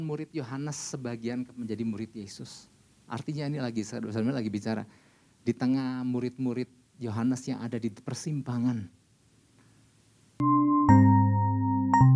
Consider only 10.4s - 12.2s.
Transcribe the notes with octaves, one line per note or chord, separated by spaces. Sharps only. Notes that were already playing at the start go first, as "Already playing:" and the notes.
Already playing: C3 D4 C6
G#2 G3 C4 A#5
A#5
C3